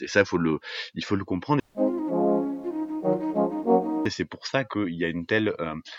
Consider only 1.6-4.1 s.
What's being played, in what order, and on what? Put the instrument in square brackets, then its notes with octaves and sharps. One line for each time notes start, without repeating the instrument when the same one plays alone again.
[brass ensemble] G#3 C4 [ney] D#4
[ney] F4
D#4
[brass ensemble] F3 G#3 [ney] C#4
[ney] F4
D#4
D#4
[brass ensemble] D#3 F#3 [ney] D#4
[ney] F4
D#4
[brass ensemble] F3 G#3 [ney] C#4
[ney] D#4
[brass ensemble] F#3 A#3 [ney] C#4
[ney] D#4